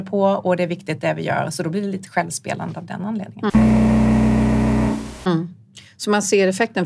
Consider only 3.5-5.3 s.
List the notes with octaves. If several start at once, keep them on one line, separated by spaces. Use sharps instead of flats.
B1 A3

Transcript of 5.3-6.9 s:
Mm. Så man ser effekten.